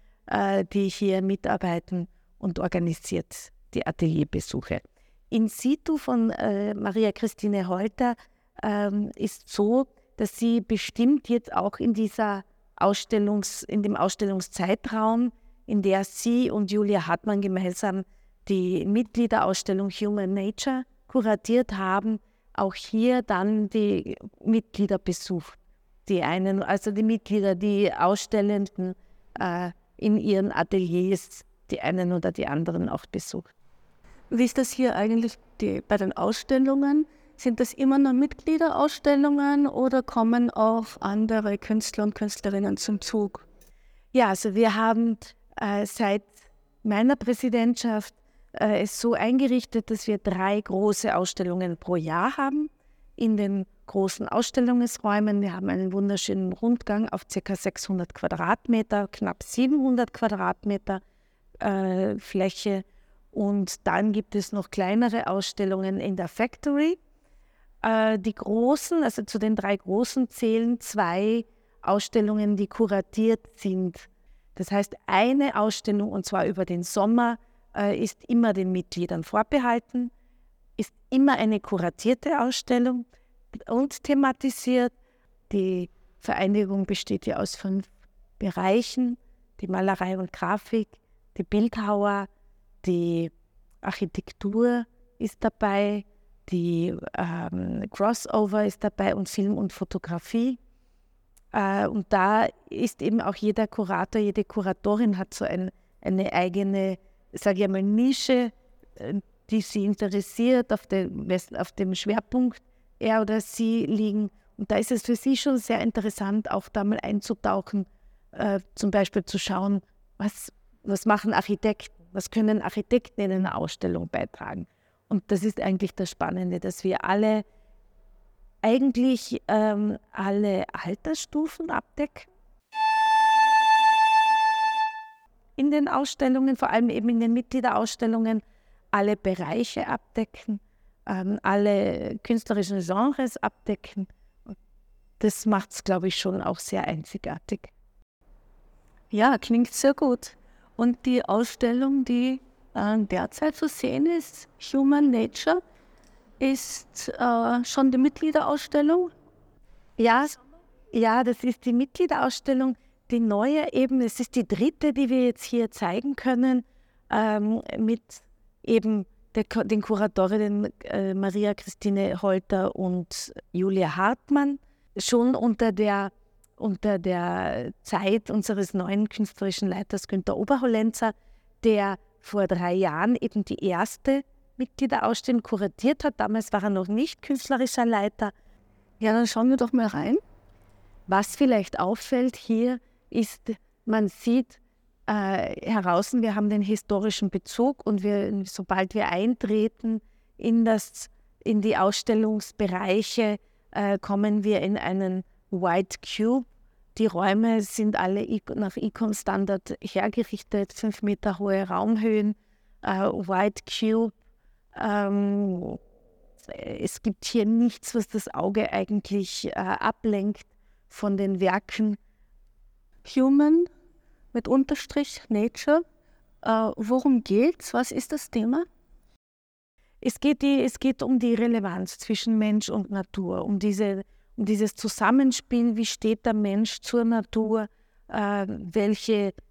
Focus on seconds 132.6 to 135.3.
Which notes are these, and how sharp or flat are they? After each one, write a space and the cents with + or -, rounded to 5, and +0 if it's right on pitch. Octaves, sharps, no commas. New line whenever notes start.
A5 -5